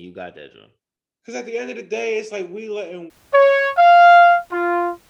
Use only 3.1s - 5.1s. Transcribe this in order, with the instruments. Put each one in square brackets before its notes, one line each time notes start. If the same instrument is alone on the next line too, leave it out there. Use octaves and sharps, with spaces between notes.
[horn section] C#5
F5
F4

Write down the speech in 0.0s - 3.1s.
you got that, John? Because at the end of the day, it's like we letting